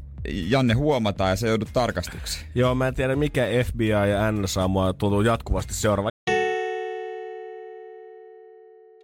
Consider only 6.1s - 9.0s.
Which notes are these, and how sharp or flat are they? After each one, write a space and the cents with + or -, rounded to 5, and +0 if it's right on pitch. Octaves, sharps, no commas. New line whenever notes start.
F#4 +0 A4 +0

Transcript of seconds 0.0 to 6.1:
Janne huomataan ja se joudut tarkastuksiin. Joo, mä en tiedä mikä FBI ja NSA mua tuntuu jatkuvasti seuraava.